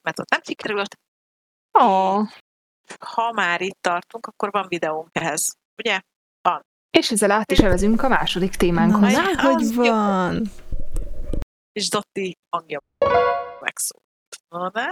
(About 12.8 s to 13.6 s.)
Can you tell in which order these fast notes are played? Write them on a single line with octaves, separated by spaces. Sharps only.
C#5 C#6 B4 F5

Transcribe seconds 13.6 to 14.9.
megszólt. Na,